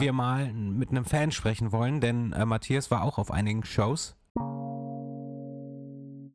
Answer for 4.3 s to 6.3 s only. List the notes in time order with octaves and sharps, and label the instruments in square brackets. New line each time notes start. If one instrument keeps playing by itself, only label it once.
[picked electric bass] C#3 A#3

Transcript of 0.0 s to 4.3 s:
wir mal mit einem Fan sprechen wollen, denn äh, Matthias war auch auf einigen Shows.